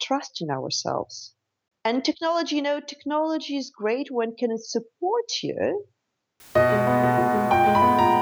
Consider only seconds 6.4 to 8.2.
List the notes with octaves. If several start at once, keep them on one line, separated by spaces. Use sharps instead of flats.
B2 D#5
G#3
B3
B2
B2
G#3
A#2 G5
G#3
B5
B3
A#2 A#5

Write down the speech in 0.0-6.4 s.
trusting ourselves. And technology, you know, technology is great when can it support you,